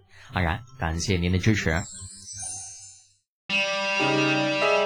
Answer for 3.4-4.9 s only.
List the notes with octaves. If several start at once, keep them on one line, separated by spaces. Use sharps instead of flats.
G3
C#3 D#4 G4
G#4 D#5 E5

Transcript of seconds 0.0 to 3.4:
安然感谢您的支持。